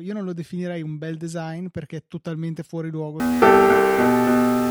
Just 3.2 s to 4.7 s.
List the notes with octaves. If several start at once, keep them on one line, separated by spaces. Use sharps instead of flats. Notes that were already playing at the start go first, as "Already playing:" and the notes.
Already playing: E2
C2 G4 A4
C2
B2
B2